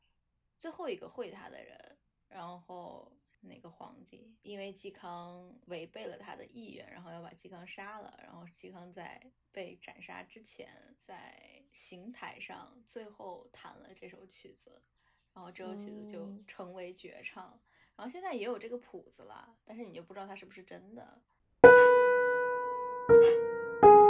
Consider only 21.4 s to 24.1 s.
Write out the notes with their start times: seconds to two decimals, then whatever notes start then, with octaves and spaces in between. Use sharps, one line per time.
21.64 B4
23.09 A#4
23.83 G#4